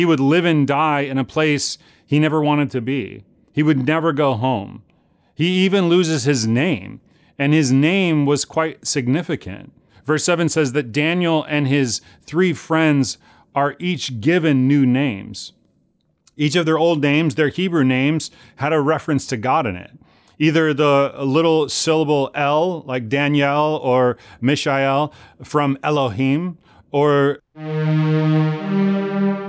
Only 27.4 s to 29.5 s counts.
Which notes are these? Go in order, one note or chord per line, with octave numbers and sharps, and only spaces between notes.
D#3
G3